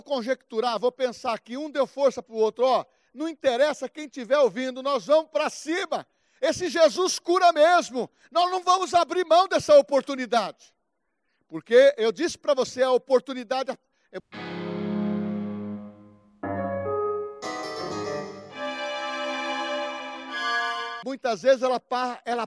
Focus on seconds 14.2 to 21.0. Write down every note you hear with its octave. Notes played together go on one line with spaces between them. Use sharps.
G#2 F3 G#3 B3
G2
C#5
G#4
B3 C4 D#4 E4 G4
G4 A4
D2 F3 A4
G#2 D#4 G#5
D3 G3
C4 E4 D5 G#5
A#4 F5 C6 D6 F#6 G#6